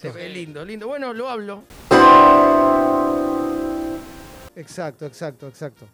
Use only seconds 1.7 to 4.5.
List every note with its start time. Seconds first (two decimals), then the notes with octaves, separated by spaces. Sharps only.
1.91 B2 C4 D4 E4 C5 F#5 B5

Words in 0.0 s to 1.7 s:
Se ve lindo, lindo. Bueno, lo hablo.